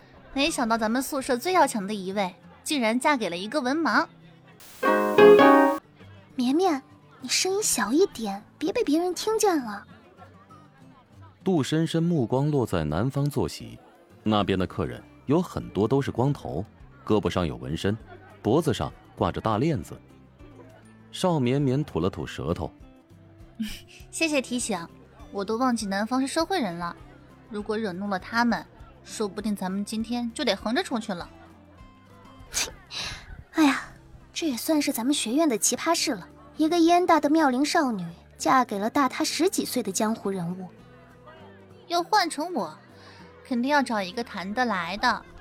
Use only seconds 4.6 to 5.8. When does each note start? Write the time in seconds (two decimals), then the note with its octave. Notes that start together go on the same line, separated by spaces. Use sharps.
4.83 G#3 D#4 F#4 C5
5.18 F3 A3 C#4 G#4 C5
5.39 C#4 D#4 F#4 G4 C#5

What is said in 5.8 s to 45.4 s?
绵绵，你声音小一点，别被别人听见了。杜深深目光落在南方坐席，那边的客人有很多都是光头，胳膊上有纹身。脖子上挂着大链子，邵绵绵吐了吐舌头。谢谢提醒，我都忘记南方是社会人了。如果惹怒了他们，说不定咱们今天就得横着出去了。哎呀，这也算是咱们学院的奇葩事了。一个燕大的妙龄少女嫁给了大她十几岁的江湖人物。要换成我，肯定要找一个谈得来的，